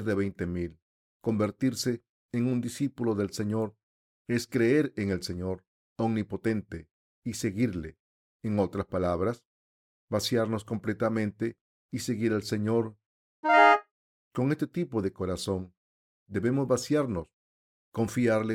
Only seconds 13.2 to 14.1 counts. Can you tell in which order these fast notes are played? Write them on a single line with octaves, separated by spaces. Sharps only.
D#4 F5 D#5 G#4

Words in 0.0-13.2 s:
de veinte mil. Convertirse en un discípulo del Señor es creer en el Señor omnipotente y seguirle. En otras palabras, vaciarnos completamente y seguir al Señor